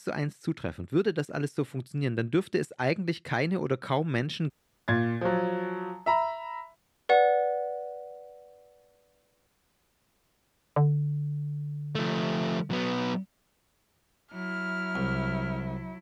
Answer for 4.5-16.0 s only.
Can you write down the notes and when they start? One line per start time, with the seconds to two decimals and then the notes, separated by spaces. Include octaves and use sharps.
4.88 A#2 G#6 A6
5.21 F3 F#3
6.06 E5 A#5 B5
7.09 B4 D5 F#5
10.76 D3
11.95 F3 A3
12.71 F#3 B3
14.33 F#3 E4 F6
14.95 C2